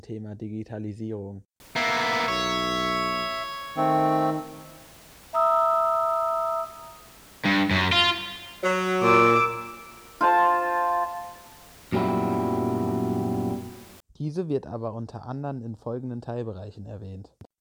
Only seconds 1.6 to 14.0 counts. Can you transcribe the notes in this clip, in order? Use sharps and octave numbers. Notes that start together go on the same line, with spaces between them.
A#3 B3 E5
B1 C#5
D#3 A3 C4
E5 A#5 D#6 E6
G2
F#2
F4
F#3
A#2 D6 E6
F4 C5 A5
F#2 A#2 F#3 G3 B3 E4